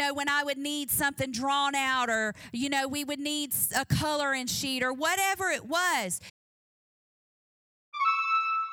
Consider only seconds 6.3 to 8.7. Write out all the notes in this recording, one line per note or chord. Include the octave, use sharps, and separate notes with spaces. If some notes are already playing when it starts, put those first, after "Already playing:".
D6
C#6
E6